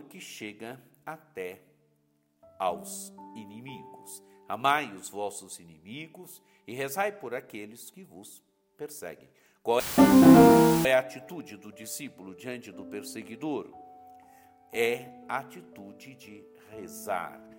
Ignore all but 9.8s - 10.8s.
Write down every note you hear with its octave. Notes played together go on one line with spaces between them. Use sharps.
G3 D4
C4
E3 C4
A#3
E3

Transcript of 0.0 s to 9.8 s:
que chega até aos inimigos. Amai os vossos inimigos e rezai por aqueles que vos perseguem. Qual